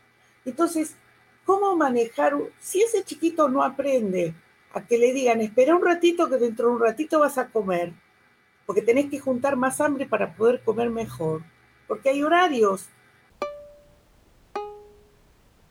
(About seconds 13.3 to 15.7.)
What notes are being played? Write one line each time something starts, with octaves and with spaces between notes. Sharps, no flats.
D5
G#4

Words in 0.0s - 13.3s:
Entonces, ¿cómo manejar? Si ese chiquito no aprende a que le digan, espera un ratito que dentro de un ratito vas a comer. porque tenés que juntar más hambre para poder comer mejor, porque hay horarios,